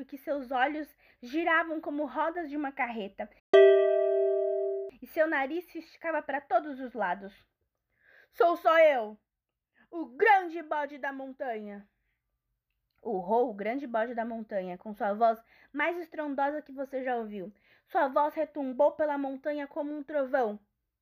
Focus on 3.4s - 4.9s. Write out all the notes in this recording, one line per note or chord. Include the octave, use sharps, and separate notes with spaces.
G4 D#5 E5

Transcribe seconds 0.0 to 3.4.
que seus olhos giravam como rodas de uma carreta